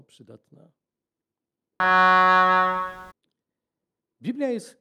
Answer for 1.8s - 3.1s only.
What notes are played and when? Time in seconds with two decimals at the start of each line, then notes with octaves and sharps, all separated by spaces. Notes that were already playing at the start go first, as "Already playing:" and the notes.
Already playing: F#3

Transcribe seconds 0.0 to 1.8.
przydatna.